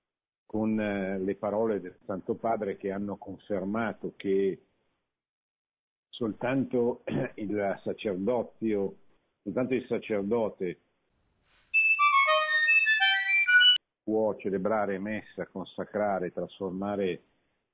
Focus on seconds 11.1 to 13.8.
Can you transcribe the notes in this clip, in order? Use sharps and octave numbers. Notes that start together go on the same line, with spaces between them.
E7
D6
C#6
D#5
A#6
E7
A6
G5
B6
D7
F#6
F#7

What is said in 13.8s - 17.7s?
può celebrare messa, consacrare, trasformare